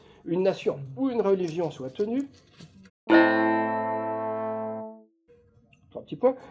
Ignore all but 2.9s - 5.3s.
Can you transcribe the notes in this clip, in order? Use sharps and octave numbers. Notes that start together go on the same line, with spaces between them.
A2 A3 C4 E4 C5 D#5